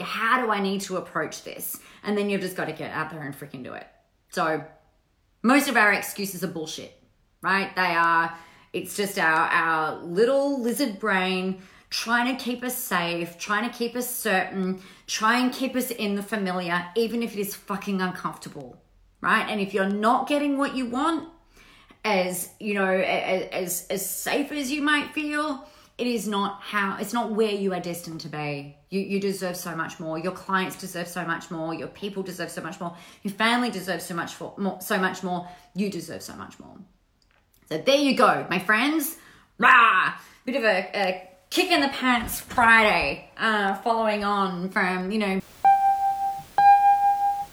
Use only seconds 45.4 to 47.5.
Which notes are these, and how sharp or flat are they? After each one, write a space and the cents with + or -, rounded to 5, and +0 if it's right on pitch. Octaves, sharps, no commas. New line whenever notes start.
G5 +10
G5 +45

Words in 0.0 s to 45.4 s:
How do I need to approach this? And then you've just got to get out there and freaking do it. So, most of our excuses are bullshit, right? They are, it's just our, our little lizard brain trying to keep us safe, trying to keep us certain, try and keep us in the familiar, even if it is fucking uncomfortable, right? And if you're not getting what you want, as you know, as as safe as you might feel, it is not how it's not where you are destined to be. You you deserve so much more. Your clients deserve so much more. Your people deserve so much more. Your family deserves so much for, more, so much more. You deserve so much more. So there you go, my friends. Rah! Bit of a, a kick in the pants Friday, uh, following on from you know